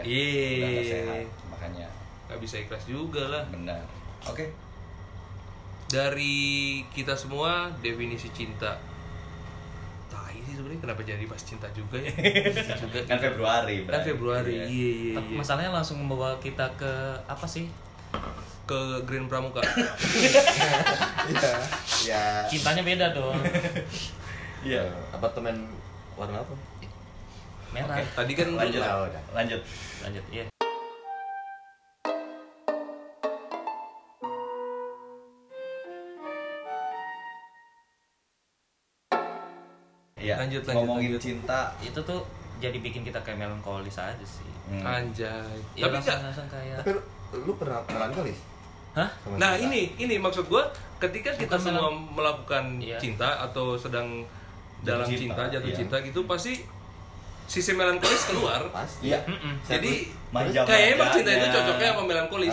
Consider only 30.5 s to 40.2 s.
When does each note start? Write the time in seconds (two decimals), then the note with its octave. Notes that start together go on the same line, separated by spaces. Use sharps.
30.61 A#4
31.03 G5
32.05 D#4 C5 E5
32.68 D4 D#5
33.23 C#4 A4 D#5
33.51 E4 F5
33.67 A5
34.22 B2 B4 A#5 C6
35.51 C5
35.86 F4
36.19 D#4 D5
36.63 A4 F#5
36.94 A#5
39.12 F3 C#4 A4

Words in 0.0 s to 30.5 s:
Iya. Nggak sehat, makanya nggak bisa ikhlas juga lah. benar. Oke. Dari kita semua definisi cinta. Sebenarnya kenapa jadi pas cinta juga ya? juga Kan Februari. Kan. Februari, Iya. iya iya. Tapi iya. masalahnya langsung membawa kita ke apa sih? ke Green Pramuka. ya ya Cintanya beda dong. Iya. Apartemen warna apa Merah. Oke. Tadi kan Lanjut. Oh. Lanjut. Lanjut, iya.